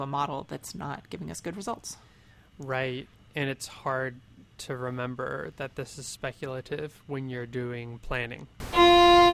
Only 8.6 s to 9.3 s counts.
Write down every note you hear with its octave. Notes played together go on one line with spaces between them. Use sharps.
F4